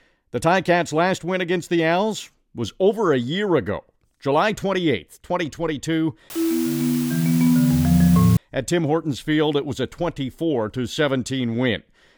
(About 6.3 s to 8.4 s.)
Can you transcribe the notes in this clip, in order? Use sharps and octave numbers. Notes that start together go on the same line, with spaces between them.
E4
B3
D3
B3
B3
E3
B3
B3
D3
E2
F3
F3
A2